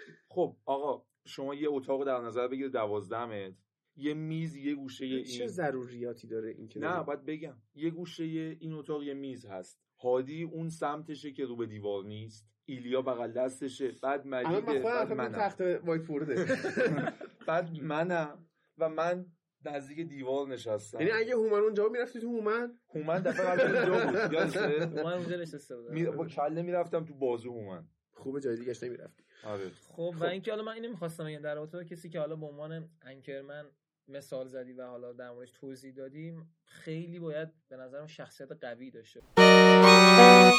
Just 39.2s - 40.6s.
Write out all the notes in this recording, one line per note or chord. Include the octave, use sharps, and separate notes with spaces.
F#3 A#4 D5 D#5
G3 C#6 D#6
B3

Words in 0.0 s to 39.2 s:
خب آقا. شما یه اتاق در نظر بگیر دوازده متر یه میز یه گوشه چه این ضروریاتی داره این که نه باید بگم. یه گوشه این اتاق یه میز هست. هادی اون سمتشه که رو به دیوار نیست. ایلیا بغل دستشه. بعد مجیده بعد منم. تخت وایت بعد منم و من نزدیک دیوار نشستم. یعنی اگه هومن اونجا می‌رفتی تو هومن؟ هومن دفعه قبل اینجا بود. یادته؟ من اونجا نشسته بودم می- با کله می‌رفتم تو بازو هومن. خوبه جای دیگهش نمی‌رفتی. آره. خب و اینکه حالا من اینو می‌خواستم بگم در رابطه با کسی که حالا به عنوان انکرمن مثال زدی و حالا در موردش توضیح دادیم خیلی باید به نظرم شخصیت قوی داشته